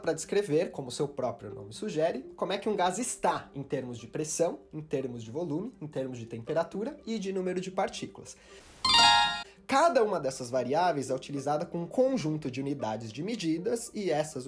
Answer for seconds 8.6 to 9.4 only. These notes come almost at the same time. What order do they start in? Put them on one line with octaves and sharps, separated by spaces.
C6 D6 A#5 F5 G#5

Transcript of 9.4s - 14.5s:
Cada uma dessas variáveis é utilizada com um conjunto de unidades de medidas e essas